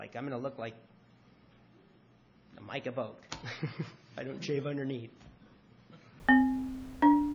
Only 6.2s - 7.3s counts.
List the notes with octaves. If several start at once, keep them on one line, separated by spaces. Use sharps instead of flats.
C4
D4